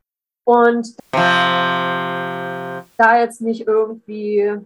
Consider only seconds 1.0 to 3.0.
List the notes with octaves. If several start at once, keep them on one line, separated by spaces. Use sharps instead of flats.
C3 F3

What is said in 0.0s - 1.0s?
und